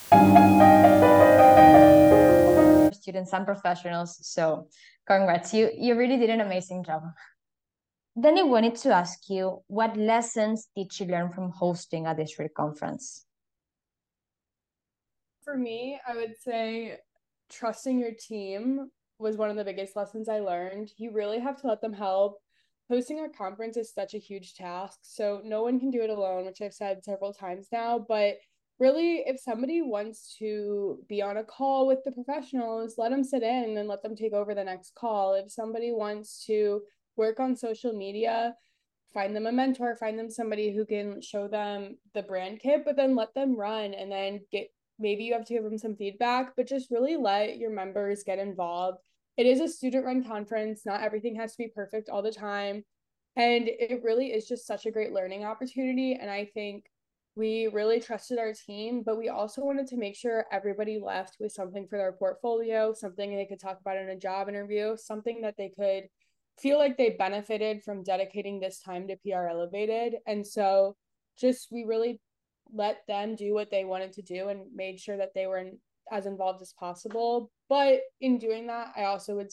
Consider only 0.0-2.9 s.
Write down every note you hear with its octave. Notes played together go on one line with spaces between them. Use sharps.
G#1 G2 D#3 G3 F5 G#5
F5 G#5
D#5 G5
D5 F5
B4 D5
C5 D#5
D#5 G5
F1 D#2 D#3 D#5 G5
D5 F5
G#4 C5
F4
F4
D#4
F4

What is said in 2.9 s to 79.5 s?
students and professionals. So congrats, you, you really did an amazing job. Then I wanted to ask you, what lessons did you learn from hosting a district conference? For me, I would say trusting your team was one of the biggest lessons I learned. You really have to let them help. Hosting a conference is such a huge task, so no one can do it alone, which I've said several times now, but really if somebody wants to be on a call with the professionals let them sit in and let them take over the next call if somebody wants to work on social media find them a mentor find them somebody who can show them the brand kit but then let them run and then get maybe you have to give them some feedback but just really let your members get involved. It is a student run conference. Not everything has to be perfect all the time. And it really is just such a great learning opportunity. And i think we really trusted our team, but we also wanted to make sure everybody left with something for their portfolio, something they could talk about in a job interview, something that they could feel like they benefited from dedicating this time to PR Elevated. And so just we really let them do what they wanted to do and made sure that they were in, as involved as possible. But in doing that, I also would